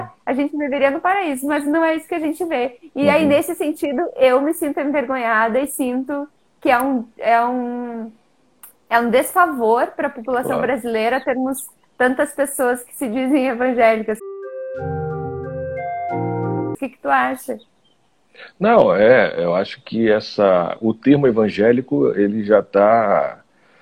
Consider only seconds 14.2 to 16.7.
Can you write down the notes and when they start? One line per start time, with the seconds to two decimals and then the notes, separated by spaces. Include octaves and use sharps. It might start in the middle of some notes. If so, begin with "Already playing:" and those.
Already playing: G4
14.43 C5
14.77 F2 C3 D#3 C4 A#4
15.11 G4
15.44 C5
15.77 F5
16.10 A#2 F3 C4 D#4 A#4
16.44 G4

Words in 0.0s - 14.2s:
né? a gente viveria no paraíso, mas não é isso que a gente vê. E uhum. aí, nesse sentido, eu me sinto envergonhada e sinto que é um, é um é um desfavor para a população claro. brasileira termos tantas pessoas que se dizem evangélicas.